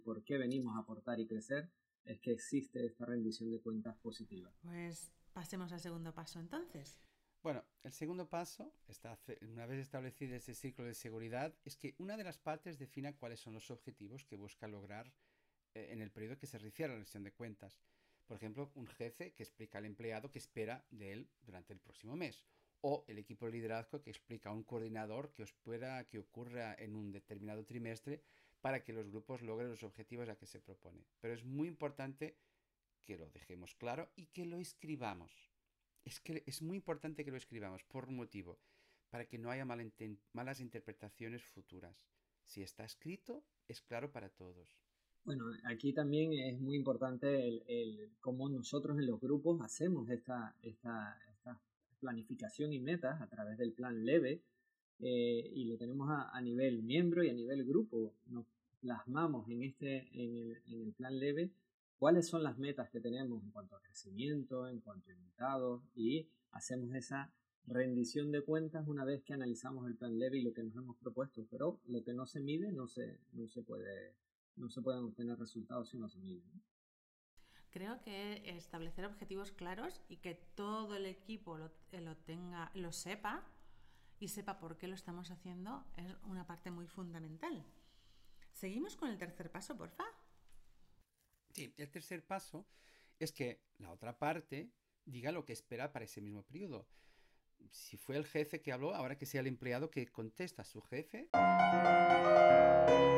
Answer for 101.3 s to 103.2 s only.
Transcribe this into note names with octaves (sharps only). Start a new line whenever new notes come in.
F#2 F5
F#5
F3
F5
F3 F#5
D#5
F5
C#2
C#3 B4